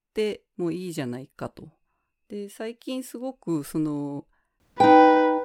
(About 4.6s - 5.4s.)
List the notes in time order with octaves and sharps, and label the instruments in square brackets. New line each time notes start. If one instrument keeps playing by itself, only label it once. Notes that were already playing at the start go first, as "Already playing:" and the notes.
[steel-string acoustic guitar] D#4 G5 [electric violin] B4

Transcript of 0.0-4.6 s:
てもいいじゃないかと。で、最近すごくその、